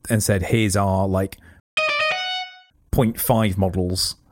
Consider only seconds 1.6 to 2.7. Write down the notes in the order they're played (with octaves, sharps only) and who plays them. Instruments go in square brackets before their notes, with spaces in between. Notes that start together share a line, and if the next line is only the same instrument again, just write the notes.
[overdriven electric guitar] D#5
D5
D#5
F#5